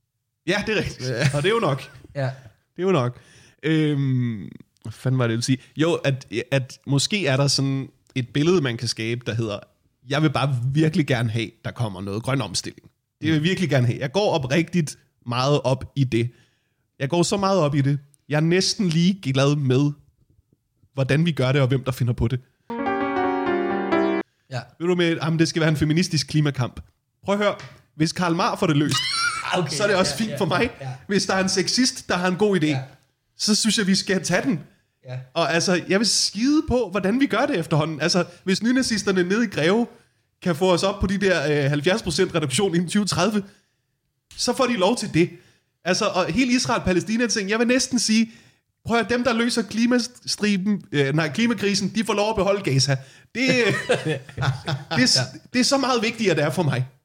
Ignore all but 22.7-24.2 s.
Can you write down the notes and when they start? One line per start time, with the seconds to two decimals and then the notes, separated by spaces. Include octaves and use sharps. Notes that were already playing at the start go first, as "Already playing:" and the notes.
Already playing: A#3
22.79 C#4
22.86 G4
23.00 C#4
23.16 F#4
23.24 C#4
23.46 G3 F4
23.70 G3
23.92 G3 E4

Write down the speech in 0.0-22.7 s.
Ja, det er rigtigt. Og det er jo nok. ja. Det er jo nok. Øhm, hvad fanden var det, jeg ville sige? Jo, at, at måske er der sådan et billede, man kan skabe, der hedder, jeg vil bare virkelig gerne have, der kommer noget grøn omstilling. Det vil jeg virkelig gerne have. Jeg går op rigtig meget op i det. Jeg går så meget op i det. Jeg er næsten lige glad med, hvordan vi gør det, og hvem der finder på det.